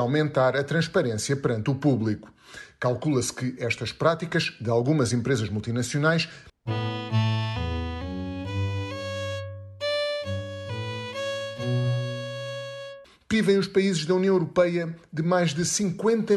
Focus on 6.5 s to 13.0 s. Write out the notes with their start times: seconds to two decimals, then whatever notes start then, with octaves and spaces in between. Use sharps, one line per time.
6.67 A2 B3
7.11 A2 A3
7.56 E2 B3
8.01 F#2 C#4
8.46 G2 B4
8.90 C#5
9.80 D5
10.24 G2 C#5
10.69 A2 B4
11.14 C#5
11.59 B2 C#5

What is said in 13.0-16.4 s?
privem os países da União Europeia de mais de 50